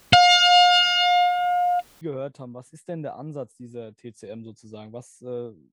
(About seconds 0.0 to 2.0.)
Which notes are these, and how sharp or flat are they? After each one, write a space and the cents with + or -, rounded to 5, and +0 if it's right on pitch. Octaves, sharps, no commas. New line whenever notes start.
F5 +35